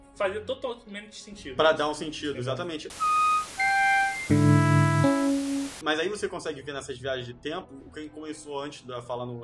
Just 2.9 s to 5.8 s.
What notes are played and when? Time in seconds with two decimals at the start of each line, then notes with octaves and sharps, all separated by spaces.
3.02 D#6
3.60 G5 C7
4.30 G#2 D3 E4
5.04 C#4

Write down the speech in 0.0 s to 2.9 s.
fazer totalmente sentido. Pra dar um sentido, exatamente.